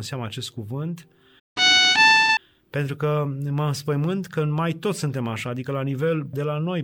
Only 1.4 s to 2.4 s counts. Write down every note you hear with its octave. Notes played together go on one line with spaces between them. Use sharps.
F#5
A5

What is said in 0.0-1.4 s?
seama acest cuvânt,